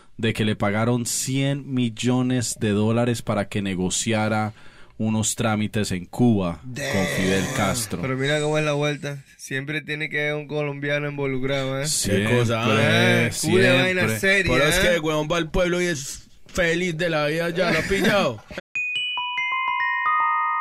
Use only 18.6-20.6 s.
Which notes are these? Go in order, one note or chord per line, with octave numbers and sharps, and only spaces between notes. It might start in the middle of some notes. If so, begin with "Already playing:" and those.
D#7
F#7
B5
C7
C6
B5
A#6
D#6
A#5